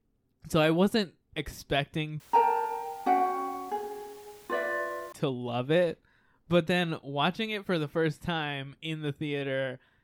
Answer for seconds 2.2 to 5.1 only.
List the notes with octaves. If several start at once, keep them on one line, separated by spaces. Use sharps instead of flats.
A#4 G5 A5 A#5
C#4 F#4 F#5 G5
G#4
F4 B4 D5 E5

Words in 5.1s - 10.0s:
to love it, but then watching it for the first time in the theater,